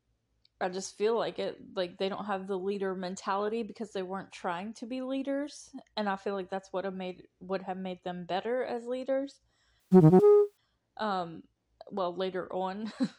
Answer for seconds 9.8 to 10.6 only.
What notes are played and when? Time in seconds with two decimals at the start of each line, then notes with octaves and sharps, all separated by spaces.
9.92 F#3
10.02 D#3
10.11 F#3
10.21 G#4